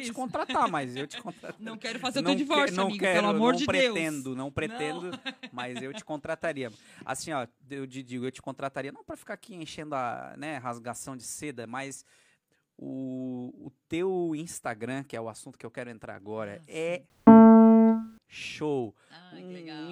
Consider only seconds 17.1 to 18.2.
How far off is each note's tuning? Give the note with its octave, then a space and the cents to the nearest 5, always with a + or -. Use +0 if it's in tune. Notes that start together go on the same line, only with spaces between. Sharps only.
A3 +30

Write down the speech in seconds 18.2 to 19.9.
show. Ah, Um legal.